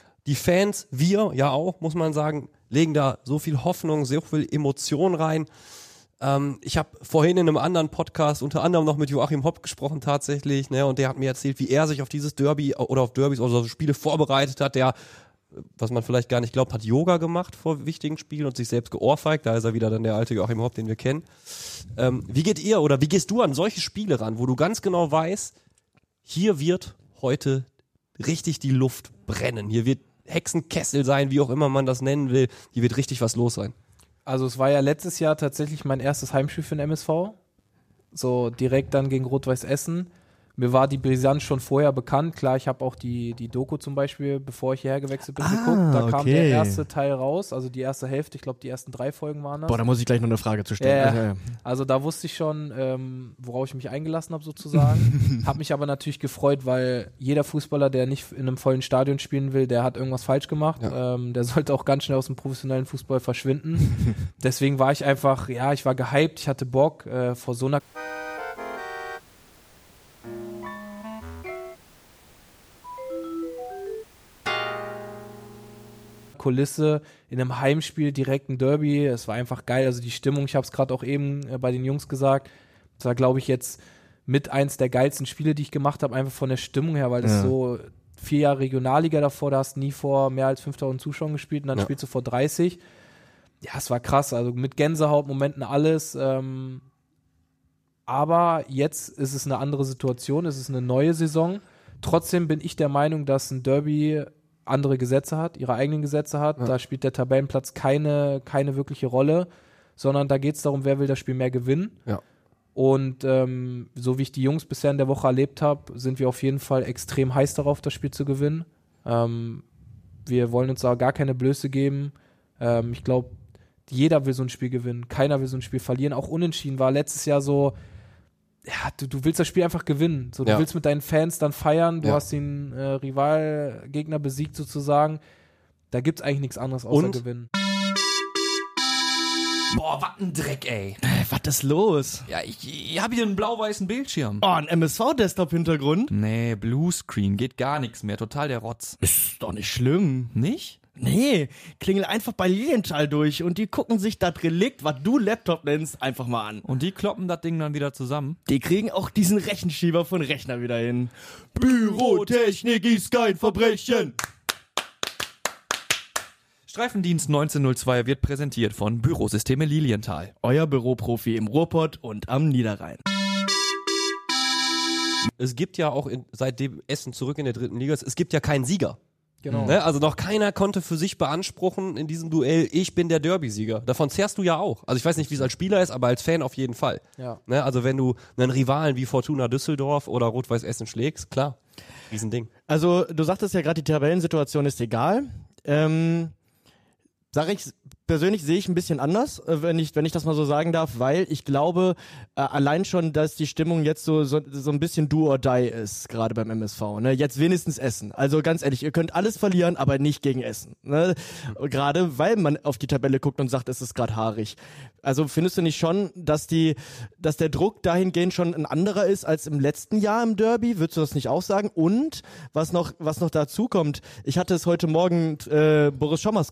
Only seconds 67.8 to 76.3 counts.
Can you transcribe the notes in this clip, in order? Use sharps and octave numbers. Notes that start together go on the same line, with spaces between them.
D#4 B4 D#5 G5 D#6
A4 A#4 C5 F5 F#5
A3 C4 F4 G#4 A#4 C6
F#4 G4 A#4 D#5 A#5 G6
A#2 G#3
B5 C#6 A6
A3
E2
F#4 E5 C7 D7
B5
C5
E4
E4
B4
F#5
G4
A4
A#2 G#3 F#4 G4 D#5 F5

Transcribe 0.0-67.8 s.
Die Fans, wir ja auch, muss man sagen, legen da so viel Hoffnung, so viel Emotion rein. Ähm, ich habe vorhin in einem anderen Podcast unter anderem noch mit Joachim Hopp gesprochen tatsächlich, ne, und der hat mir erzählt, wie er sich auf dieses Derby oder auf Derbys oder so Spiele vorbereitet hat. Der was man vielleicht gar nicht glaubt, hat Yoga gemacht vor wichtigen Spielen und sich selbst geohrfeigt. Da ist er wieder dann der alte Joachim Hopp, den wir kennen. Ähm, wie geht ihr oder wie gehst du an solche Spiele ran, wo du ganz genau weißt, hier wird heute richtig die Luft brennen. Hier wird Hexenkessel sein, wie auch immer man das nennen will. Hier wird richtig was los sein. Also es war ja letztes Jahr tatsächlich mein erstes Heimspiel für den MSV. So direkt dann gegen Rot-Weiß Essen. Mir war die Brisanz schon vorher bekannt. Klar, ich habe auch die, die Doku zum Beispiel, bevor ich hierher gewechselt bin, Ah, geguckt. Da kam okay. der erste Teil raus, also die erste Hälfte. Ich glaube, die ersten drei Folgen waren das. Boah, da muss ich gleich noch eine Frage zu stellen. Ja, Also, ja. Also da wusste ich schon, ähm, worauf ich mich eingelassen habe sozusagen. hab mich aber natürlich gefreut, weil jeder Fußballer, der nicht in einem vollen Stadion spielen will, der hat irgendwas falsch gemacht. Ähm, der sollte auch ganz schnell aus dem professionellen Fußball verschwinden. Deswegen war ich einfach, ja, ich war gehypt, ich hatte Bock äh, vor so einer